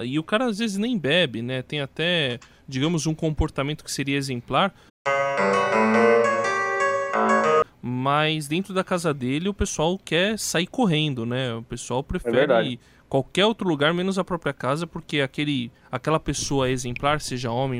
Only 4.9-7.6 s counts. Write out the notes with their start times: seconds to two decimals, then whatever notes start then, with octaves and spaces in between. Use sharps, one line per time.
5.06 C#3
5.38 G2
5.53 F#4
5.72 A2
5.94 A#2
6.24 C#5
6.44 G4
6.80 C#5
7.14 A1
7.29 C#5
7.44 D#3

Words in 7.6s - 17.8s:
mas dentro da casa dele o pessoal quer sair correndo, né? O pessoal prefere. É qualquer outro lugar menos a própria casa, porque aquele, aquela pessoa exemplar, seja homem